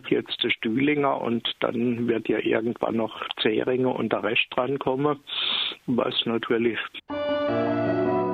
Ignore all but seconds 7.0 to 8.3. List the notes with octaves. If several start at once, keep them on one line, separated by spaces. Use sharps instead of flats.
D4 D5
D4
A#2 E5
D4
F#3
B3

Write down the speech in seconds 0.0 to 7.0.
Jetzt der Stühlinger und dann wird ja irgendwann noch Zähringer und der Rest drankommen, was natürlich